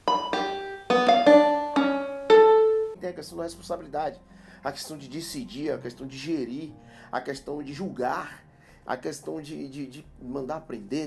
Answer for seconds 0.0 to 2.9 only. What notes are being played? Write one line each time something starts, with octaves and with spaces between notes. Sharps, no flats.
B5
G4
B3
F5
D4
C#4
A4